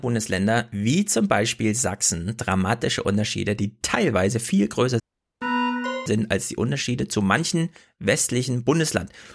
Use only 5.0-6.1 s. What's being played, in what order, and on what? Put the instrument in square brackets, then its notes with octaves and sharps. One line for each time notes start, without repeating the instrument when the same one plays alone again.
[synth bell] B3 [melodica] B4 A#5
[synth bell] C5 B5 [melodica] C6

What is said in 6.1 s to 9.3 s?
sind als die Unterschiede zu manchen westlichen Bundesland.